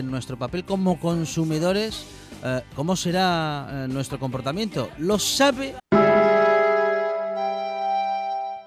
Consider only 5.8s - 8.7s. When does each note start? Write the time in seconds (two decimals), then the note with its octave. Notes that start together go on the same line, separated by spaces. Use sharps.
5.92 G3 G#4 E5 E6
7.36 G5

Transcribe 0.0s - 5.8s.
en nuestro papel como consumidores, eh, ¿cómo será eh, nuestro comportamiento? ¿Lo sabe